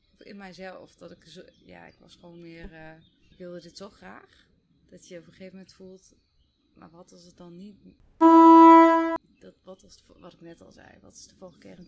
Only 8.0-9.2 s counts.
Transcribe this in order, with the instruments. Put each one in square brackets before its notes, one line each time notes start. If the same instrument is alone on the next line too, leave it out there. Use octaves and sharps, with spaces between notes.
[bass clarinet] E4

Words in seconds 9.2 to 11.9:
dat, wat als, het- wat ik net al zei, wat als de vorige keer een